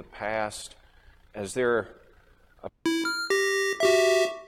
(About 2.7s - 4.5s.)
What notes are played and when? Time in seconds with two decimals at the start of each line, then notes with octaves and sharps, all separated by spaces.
2.86 E4
3.05 F6
3.30 G4 A#6
3.80 F#4 G4 E5